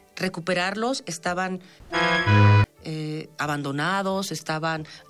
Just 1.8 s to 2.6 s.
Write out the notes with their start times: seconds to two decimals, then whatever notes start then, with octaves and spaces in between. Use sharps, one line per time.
1.92 E3 F3 G#6
2.26 G#2 B4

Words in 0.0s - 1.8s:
recuperarlos, estaban